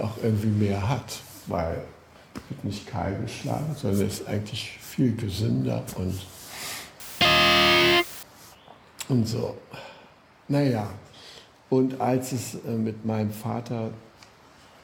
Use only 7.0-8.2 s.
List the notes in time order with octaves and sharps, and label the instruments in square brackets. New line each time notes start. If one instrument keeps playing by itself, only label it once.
[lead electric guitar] F4 D#5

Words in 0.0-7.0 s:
auch irgendwie mehr hat, weil wird nicht kahl geschlagen, sondern ist eigentlich viel gesünder und,